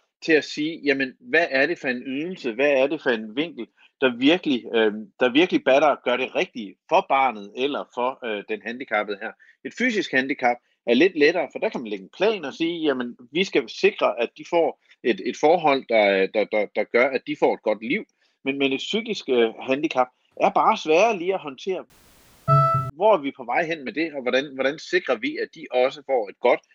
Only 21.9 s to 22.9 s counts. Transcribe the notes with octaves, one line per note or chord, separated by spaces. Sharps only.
C#3 E5
C3